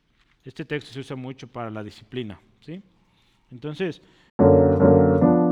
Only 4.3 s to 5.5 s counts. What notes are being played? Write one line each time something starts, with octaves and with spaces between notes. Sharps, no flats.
F#2 D3 F#3 A#3
F#2 D3 F#3 A#3
F3 B3 D4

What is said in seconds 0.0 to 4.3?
Este texto se usa mucho para la disciplina. ¿sí? Entonces,